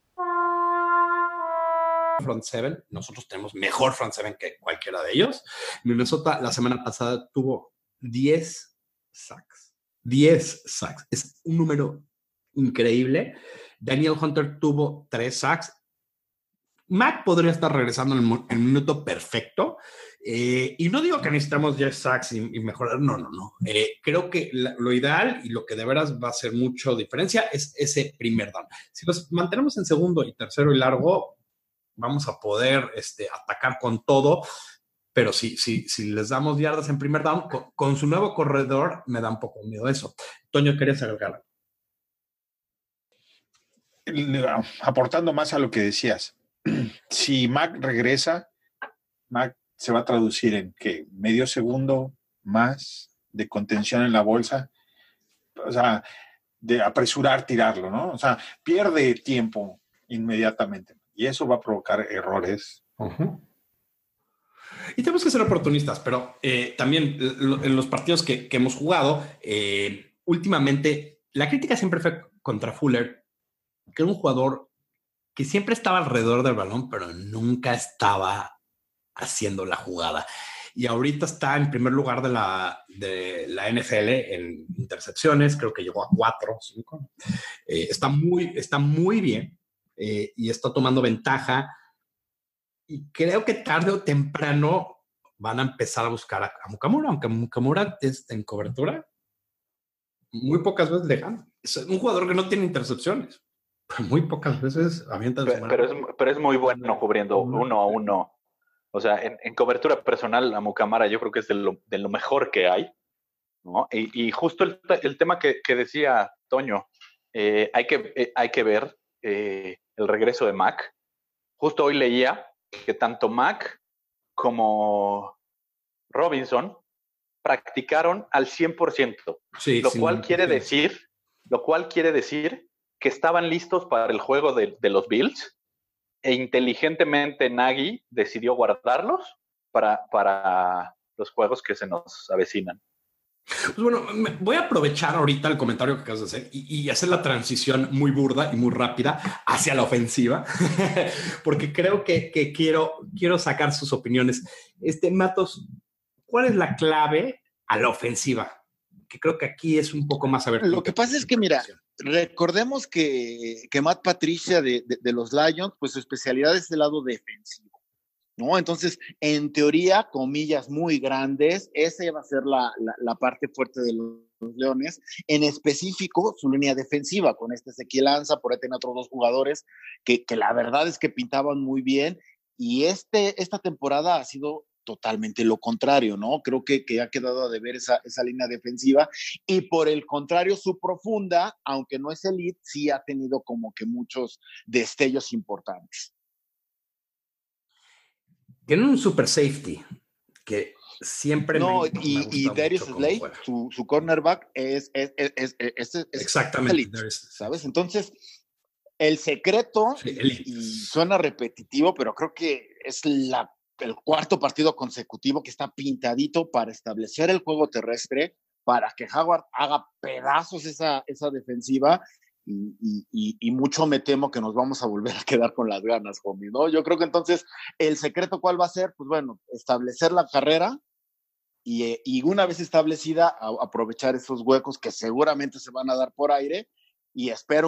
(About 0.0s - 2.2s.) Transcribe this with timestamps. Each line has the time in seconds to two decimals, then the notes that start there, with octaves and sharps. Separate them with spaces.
0.20 F4
1.40 E4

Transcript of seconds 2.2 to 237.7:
front seven. Nosotros tenemos mejor front seven que cualquiera de ellos. Minnesota la semana pasada tuvo 10 sacks. 10 sacks. Es un número increíble. Daniel Hunter tuvo tres sacks. Mac podría estar regresando en el, minuto perfecto. Eh, y no digo que necesitamos 10 sacks y, mejorar, no, no, no. Eh, creo que lo ideal y lo que de veras va a hacer mucho diferencia es ese primer down. Si los mantenemos en segundo y tercero y largo, vamos a poder este, atacar con todo. Pero si, si, si les damos yardas en primer down, con, su nuevo corredor, me da un poco miedo eso. Toño, ¿querías agregar aportando más a lo que decías, si Mac regresa, Mac se va a traducir en que medio segundo más de contención en la bolsa, o sea, de apresurar tirarlo, ¿no? O sea, pierde tiempo inmediatamente y eso va a provocar errores. Y tenemos que ser oportunistas, pero eh, también en los partidos que, hemos jugado, eh, últimamente la crítica siempre fue contra Fuller que era un jugador que siempre estaba alrededor del balón, pero nunca estaba haciendo la jugada. Y ahorita está en primer lugar de la, de la NFL en intercepciones, creo que llegó a cuatro, cinco. Eh, está, muy, está muy bien eh, y está tomando ventaja. Y creo que tarde o temprano van a empezar a buscar a, Mukamura, aunque Mukamura es en cobertura. Muy pocas veces le Es un jugador que no tiene intercepciones. muy pocas veces avientan pero, pero, es, pero es muy bueno cubriendo uno a uno. O sea, en, cobertura personal, a Mucamara yo creo que es de lo, mejor que hay. ¿no? Y, justo el, tema que, decía Toño, eh, hay, que, eh, hay que ver eh, el regreso de Mac. Justo hoy leía que tanto Mac como Robinson practicaron al 100%, sí, lo cual quiere decir, lo cual quiere decir que estaban listos para el juego de, los Bills e inteligentemente Nagy decidió guardarlos para, para los juegos que se nos avecinan. Pues bueno, voy a aprovechar ahorita el comentario que acabas de hacer y, hacer la transición muy burda y muy rápida hacia la ofensiva, porque creo que, quiero, quiero sacar sus opiniones. Este, Matos, ¿cuál es la clave a la ofensiva? Que creo que aquí es un poco más a ver. Lo que pasa es que, mira, recordemos que, que Matt Patricia de, los Lions, pues su especialidad es el lado defensivo, ¿no? Entonces, en teoría, comillas muy grandes, esa va a ser la, la, parte fuerte de los, Leones, en específico su línea defensiva, con este Ezequiel Lanza, por ahí tiene otros dos jugadores que, que la verdad es que pintaban muy bien, y este, esta temporada ha sido totalmente lo contrario, ¿no? Creo que, que ha quedado de ver esa, esa, línea defensiva y por el contrario, su profunda, aunque no es elite, sí ha tenido como que muchos destellos importantes. Tienen un super safety que siempre no y, y Darius Slade su, su, cornerback es es, es, es, exactamente sabes entonces el secreto y suena repetitivo pero creo que es la el cuarto partido consecutivo que está pintadito para establecer el juego terrestre, para que Howard haga pedazos esa, esa defensiva y, mucho me temo que nos vamos a volver a quedar con las ganas, homie, ¿no? Yo creo que entonces el secreto cuál va a ser, pues bueno, establecer la carrera y, una vez establecida, aprovechar esos huecos que seguramente se van a dar por aire y espero